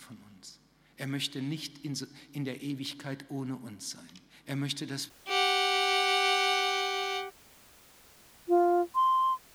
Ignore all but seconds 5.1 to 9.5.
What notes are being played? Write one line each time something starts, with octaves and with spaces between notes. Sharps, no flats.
G4 F#5
F4
C6